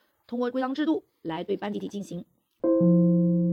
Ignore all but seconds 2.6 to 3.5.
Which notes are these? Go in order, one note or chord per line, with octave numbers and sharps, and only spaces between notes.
E4 C5
F3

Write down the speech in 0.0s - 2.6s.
通过规章制度来对班集体进行。